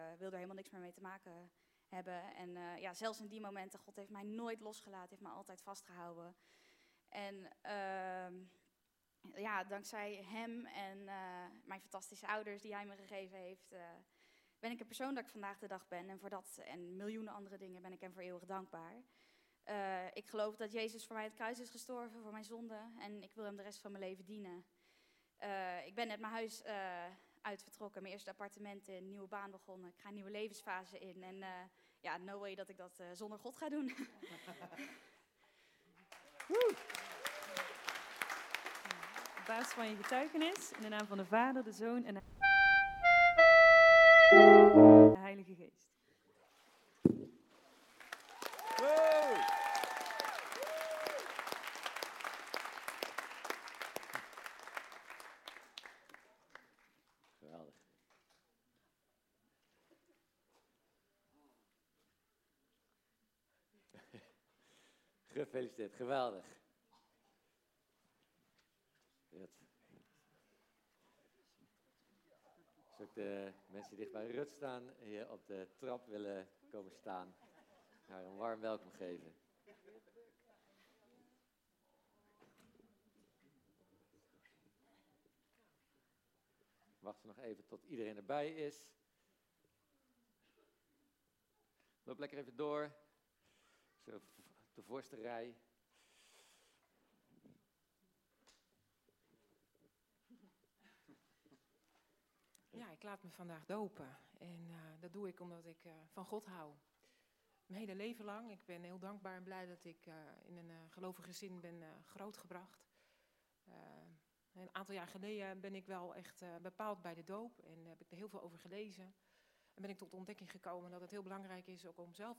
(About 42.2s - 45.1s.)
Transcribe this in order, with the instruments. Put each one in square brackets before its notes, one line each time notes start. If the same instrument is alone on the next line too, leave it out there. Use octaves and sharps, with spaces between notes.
[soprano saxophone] G5
F5
E5
[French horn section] G#3 F4 G4
A2 D#4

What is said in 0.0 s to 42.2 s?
wil er helemaal niks meer mee te maken hebben. En ja, zelfs in die momenten, God heeft mij nooit losgelaten, heeft me altijd vastgehouden. En ehm, ja, dankzij hem en mijn fantastische ouders die hij me gegeven heeft, ben ik een persoon dat ik vandaag de dag ben. En voor dat en miljoenen andere dingen ben ik hem voor eeuwig dankbaar. Ik geloof dat Jezus voor mij het kruis is gestorven, voor mijn zonde. En ik wil hem de rest van mijn leven dienen. Eh, ik ben net mijn huis eh, uitvertrokken, mijn eerste appartement in, een nieuwe baan begonnen. Ik ga een nieuwe levensfase in. En eh, ja, no way dat ik dat eh, zonder God ga doen. Op basis van je getuigenis, in de naam van de Vader, de Zoon en de